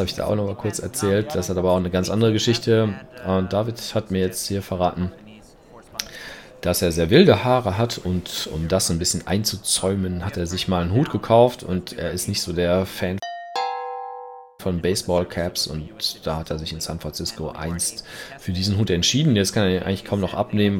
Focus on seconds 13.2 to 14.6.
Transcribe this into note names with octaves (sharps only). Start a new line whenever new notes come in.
F5
B4 G5 G#5 A#5 C6 G#6